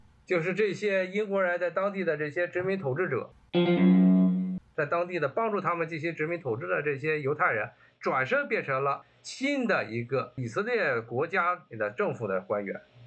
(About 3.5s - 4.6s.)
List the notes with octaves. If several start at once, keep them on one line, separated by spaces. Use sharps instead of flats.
F3
F3
F#2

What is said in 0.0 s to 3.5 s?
就是这些英国人在当地的这些殖民统治者。